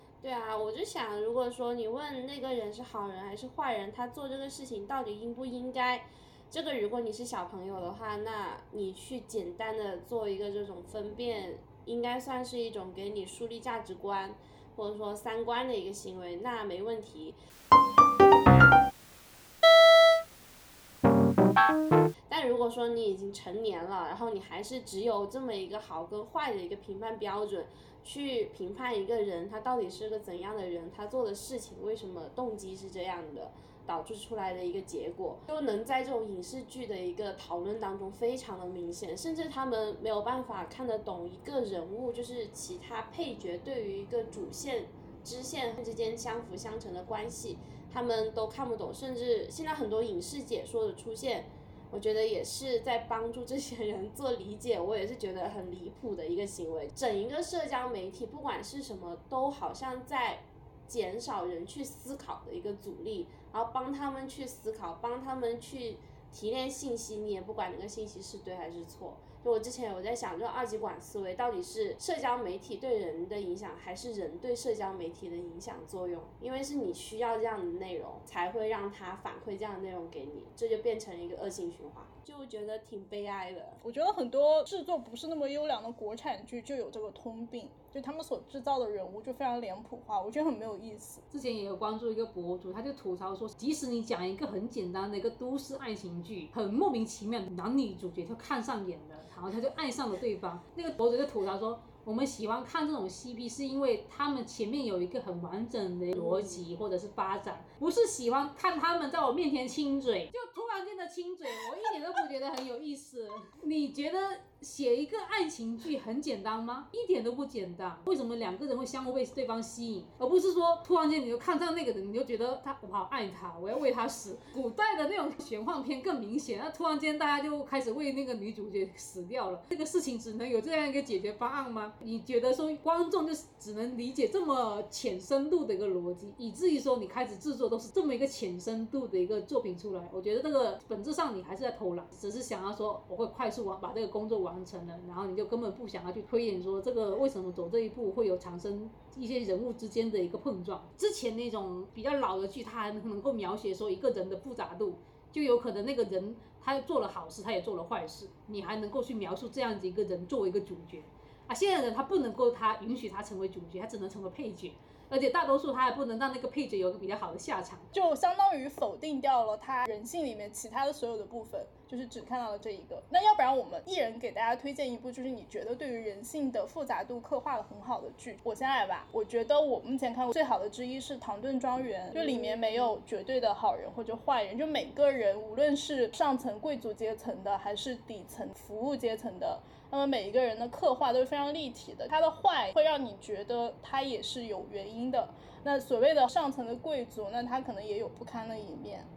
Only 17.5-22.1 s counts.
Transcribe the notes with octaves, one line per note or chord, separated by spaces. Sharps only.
C6
D6
G4
A#5
C2
F6
G5
E5
F#2 C3 G3 A#3 C#4
B2 F#3 G3 D#4
G5 A5 C#6 E6 G6 G#6
D#4
D#3 F4 A4